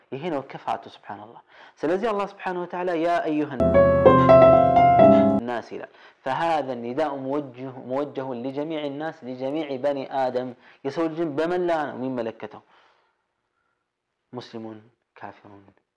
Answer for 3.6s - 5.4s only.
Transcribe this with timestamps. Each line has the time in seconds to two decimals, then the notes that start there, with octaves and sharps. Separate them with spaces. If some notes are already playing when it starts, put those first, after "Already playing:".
Already playing: E2 C3 F3 G#3 E5
3.74 C#5
4.06 C3 F3 C4 C5
4.29 E5
4.42 E5
4.53 F5
4.76 F5
4.99 G#2 G3 C#4 E5